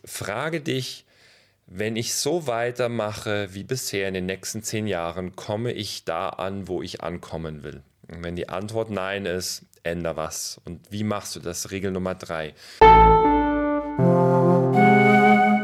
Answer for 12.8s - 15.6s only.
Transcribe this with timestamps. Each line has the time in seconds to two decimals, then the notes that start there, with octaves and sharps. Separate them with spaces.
12.81 A1 A4
13.25 D4
13.99 C3 F3
14.74 G#3 F#5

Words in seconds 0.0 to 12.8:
Frage dich, wenn ich so weitermache wie bisher in den nächsten zehn Jahren, komme ich da an, wo ich ankommen will? Und wenn die Antwort Nein ist, änder was. Und wie machst du das? Regel Nummer drei.